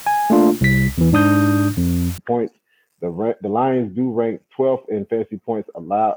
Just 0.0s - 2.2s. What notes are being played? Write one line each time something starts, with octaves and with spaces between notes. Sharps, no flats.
G#5
A3 A#3 D4 F4
C2 B6
E2 E3
G#2 D4 D#6 G6
F2